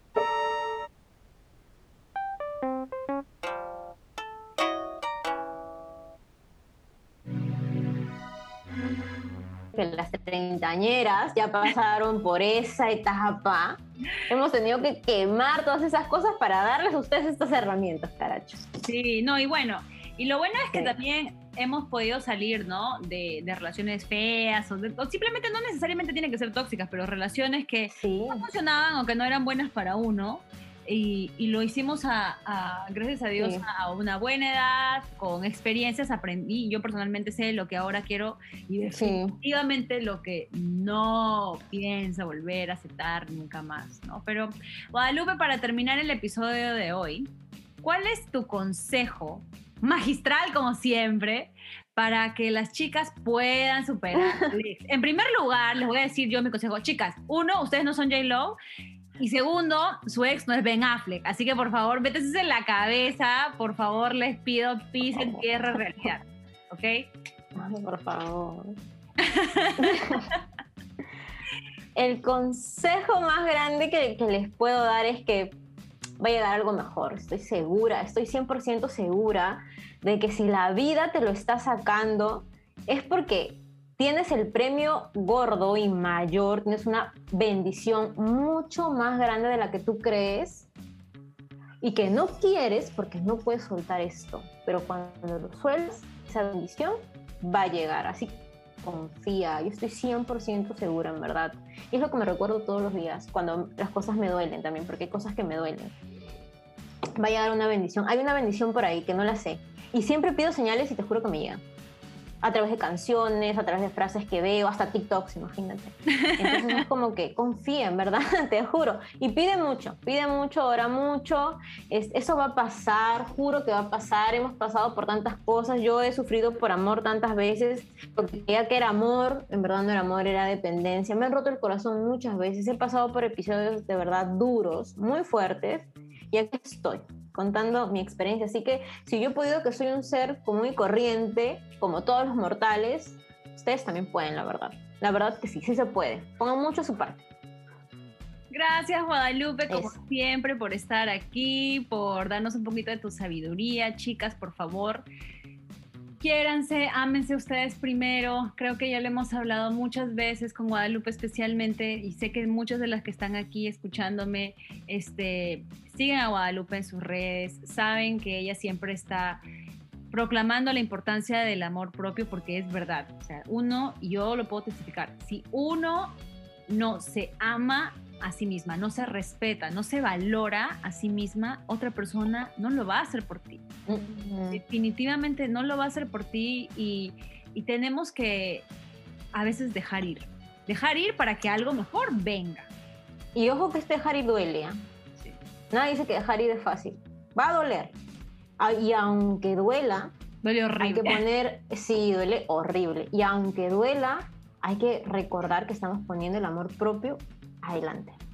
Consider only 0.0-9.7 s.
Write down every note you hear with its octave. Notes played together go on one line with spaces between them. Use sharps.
A4 D5 A#5
G5
D5
C4
C5
C#4
F3 G3
A4
E4 F#4 C#5 D#5
D5 A#5
E3 C#4
B2 D3 F#3 B3
D#5 F#5 B5
F#2 B3 C4 B4 G#6 C7
F#2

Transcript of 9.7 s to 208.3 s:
que las treintañeras ya pasaron por esa etapa. Hemos tenido que quemar todas esas cosas para darles a ustedes estas herramientas, carachos. Sí, no, y bueno, y lo bueno es que también hemos podido salir, ¿no? De, relaciones feas o, simplemente no necesariamente tienen que ser tóxicas, pero relaciones que no funcionaban o que no eran buenas para uno y, lo hicimos a, gracias a Dios a una buena edad, con experiencias, aprendí, yo personalmente sé lo que ahora quiero y definitivamente lo que no pienso volver a aceptar nunca más, ¿no? Pero Guadalupe, para terminar el episodio de hoy, ¿cuál es tu consejo magistral como siempre para que las chicas puedan superar. en primer lugar, les voy a decir yo mi consejo, chicas, uno, ustedes no son J-Lo y segundo, su ex no es Ben Affleck. Así que por favor, métese en la cabeza. Por favor, les pido pis en tierra realidad. ¿Ok? por favor. El consejo más grande que, que, les puedo dar es que va a llegar algo mejor. Estoy segura, estoy 100% segura de que si la vida te lo está sacando, es porque tienes el premio gordo y mayor, tienes una bendición mucho más grande de la que tú crees y que no quieres porque no puedes soltar esto. Pero cuando lo sueltas, esa bendición va a llegar. Así confía, yo estoy 100% segura, en verdad. Y es lo que me recuerdo todos los días, cuando las cosas me duelen también, porque hay cosas que me duelen. Va a llegar una bendición. Hay una bendición por ahí que no la sé. Y siempre pido señales y te juro que me llegan a través de canciones, a través de frases que veo, hasta TikToks, imagínate. Entonces es como que confía, en verdad, te juro. Y pide mucho, pide mucho, ora mucho. Es, eso va a pasar, juro que va a pasar. Hemos pasado por tantas cosas. Yo he sufrido por amor tantas veces, porque creía que era amor, en verdad no era amor, era dependencia. Me han roto el corazón muchas veces. He pasado por episodios de verdad duros, muy fuertes, y aquí estoy contando mi experiencia. Así que si yo he podido que soy un ser común y corriente, como todos los mortales, ustedes también pueden, la verdad. La verdad que sí, sí se puede. Pongan mucho a su parte. Gracias Guadalupe, como siempre, por estar aquí, por darnos un poquito de tu sabiduría. Chicas, por favor, quiéranse, ámense ustedes primero. Creo que ya lo hemos hablado muchas veces con Guadalupe especialmente y sé que muchas de las que están aquí escuchándome este, siguen a Guadalupe en sus redes, saben que ella siempre está proclamando la importancia del amor propio porque es verdad. O sea, uno, y yo lo puedo testificar, si uno no se ama a sí misma, no se respeta, no se valora a sí misma, otra persona no lo va a hacer por ti. Definitivamente no lo va a hacer por ti y, tenemos que a veces dejar ir. Dejar ir para que algo mejor venga. Y ojo que este dejar ir duele. ¿ah? Nadie dice que dejar ir es fácil. Va a doler. Ah, y aunque duela, duele horrible. Hay que poner, sí, duele horrible. Y aunque duela, hay que recordar que estamos poniendo el amor propio adelante.